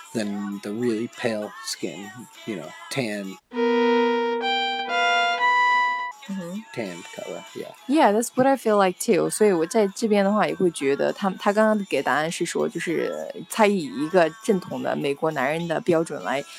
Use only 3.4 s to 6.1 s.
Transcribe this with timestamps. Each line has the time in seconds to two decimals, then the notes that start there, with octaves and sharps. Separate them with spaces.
3.53 B3 A#4
4.42 G5
4.87 B4 F5
5.39 B5